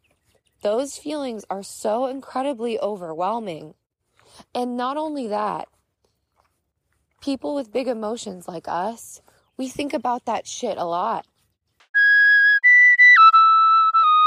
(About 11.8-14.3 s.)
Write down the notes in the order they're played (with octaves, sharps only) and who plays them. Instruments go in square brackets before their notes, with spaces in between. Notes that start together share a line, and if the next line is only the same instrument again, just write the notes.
[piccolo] G#6
B6
B6
E6
E6
E6
D#6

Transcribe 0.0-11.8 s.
Those feelings are so incredibly overwhelming. And not only that, people with big emotions like us, we think about that shit a lot.